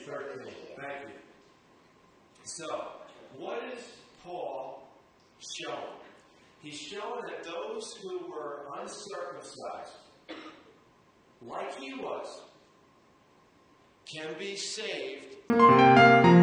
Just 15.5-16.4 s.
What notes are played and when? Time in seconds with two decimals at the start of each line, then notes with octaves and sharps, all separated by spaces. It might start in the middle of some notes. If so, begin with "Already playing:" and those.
Already playing: A#3
15.60 C6
15.69 C3
15.79 G5
15.97 A#3 F5
16.24 F3 A#5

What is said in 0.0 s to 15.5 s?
13. Thank you. So, what is Paul showing? He's showing that those who were uncircumcised, like he was, can be saved